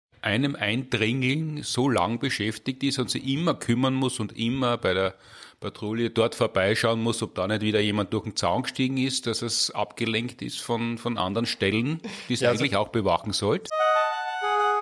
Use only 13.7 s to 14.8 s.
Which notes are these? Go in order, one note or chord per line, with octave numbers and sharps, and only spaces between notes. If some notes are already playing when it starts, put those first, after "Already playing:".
Already playing: D#5
F#5
A5
F#5
F#5
G#4
F#5